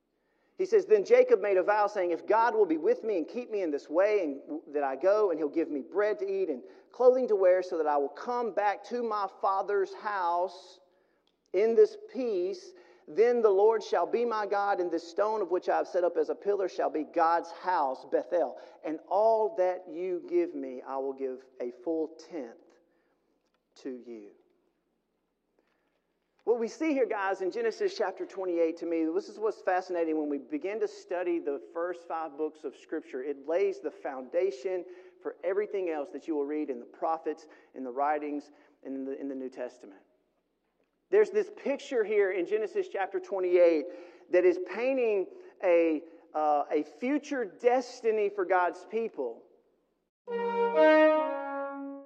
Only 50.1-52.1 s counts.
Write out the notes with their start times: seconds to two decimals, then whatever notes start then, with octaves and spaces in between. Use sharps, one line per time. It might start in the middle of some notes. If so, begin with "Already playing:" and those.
50.29 G3 A#4
50.74 D#4
51.16 C#4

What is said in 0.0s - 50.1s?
He says, Then Jacob made a vow, saying, If God will be with me and keep me in this way, and that I go, and he'll give me bread to eat and clothing to wear, so that I will come back to my father's house in this peace, then the Lord shall be my God, and this stone of which I have set up as a pillar shall be God's house, Bethel. And all that you give me, I will give a full tenth to you. What we see here, guys, in Genesis chapter 28, to me, this is what's fascinating when we begin to study the first five books of Scripture. It lays the foundation for everything else that you will read in the prophets, in the writings, and in the, in the New Testament. There's this picture here in Genesis chapter 28 that is painting a, uh, a future destiny for God's people